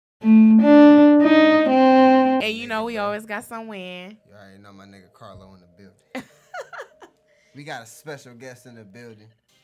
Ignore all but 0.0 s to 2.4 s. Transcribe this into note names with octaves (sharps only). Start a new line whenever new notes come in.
A3
D4
D#4
C4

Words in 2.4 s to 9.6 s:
And you nigga, know we bro. always got some win. You already know my nigga Carlo in the building. we got a special guest in the building.